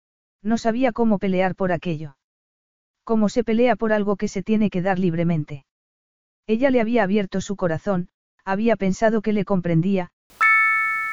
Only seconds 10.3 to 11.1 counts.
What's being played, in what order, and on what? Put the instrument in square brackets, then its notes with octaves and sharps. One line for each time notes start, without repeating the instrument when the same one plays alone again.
[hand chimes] E6 A6 C#7